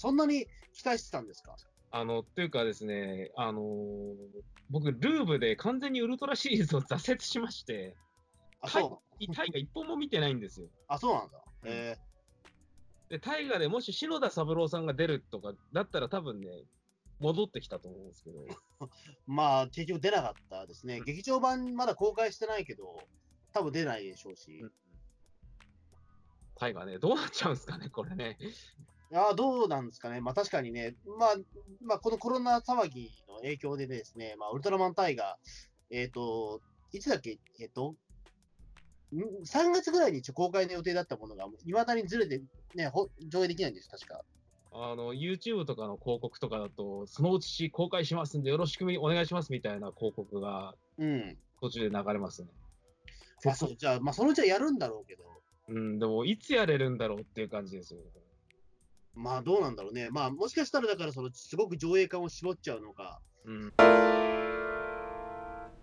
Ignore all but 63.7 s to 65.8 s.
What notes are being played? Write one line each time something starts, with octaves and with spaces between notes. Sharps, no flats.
A3 E4 F4 A#4 D5